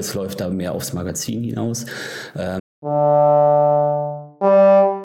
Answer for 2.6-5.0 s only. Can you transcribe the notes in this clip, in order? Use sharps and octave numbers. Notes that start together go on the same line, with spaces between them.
D3
G3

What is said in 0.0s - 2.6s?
es läuft da mehr aufs Magazin hinaus. Äh,